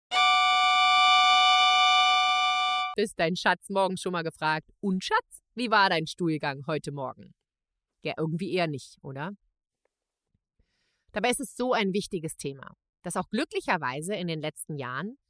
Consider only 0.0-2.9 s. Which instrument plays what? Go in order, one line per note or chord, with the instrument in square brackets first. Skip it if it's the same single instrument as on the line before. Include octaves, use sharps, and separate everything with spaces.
[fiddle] F#5 D6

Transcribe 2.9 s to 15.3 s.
bist, deinen Schatz morgens schon mal gefragt, und Schatz, wie war dein Stuhlgang heute Morgen? Ja, irgendwie eher nicht, oder? Dabei ist es so ein wichtiges Thema, das auch glücklicherweise in den letzten Jahren